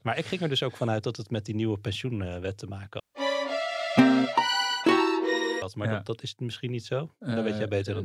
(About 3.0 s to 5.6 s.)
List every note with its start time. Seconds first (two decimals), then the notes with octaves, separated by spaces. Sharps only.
3.18 C#4 D5 B5
3.49 D5 E5 F5
3.97 C3 A#3 C4
4.37 G5 A#5 B5 F#6
4.86 E4 F#4 G4 A5 A#5 E6
5.23 A#3 B4 A#6